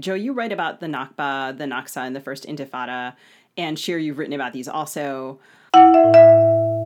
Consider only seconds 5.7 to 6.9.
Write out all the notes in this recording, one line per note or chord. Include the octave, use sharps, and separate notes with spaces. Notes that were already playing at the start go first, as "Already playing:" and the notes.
E4 F#5
E5
A2
E5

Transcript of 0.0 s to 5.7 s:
Joe, you write about the Nakba, the Naksa, and the First Intifada, and Shir, you've written about these also.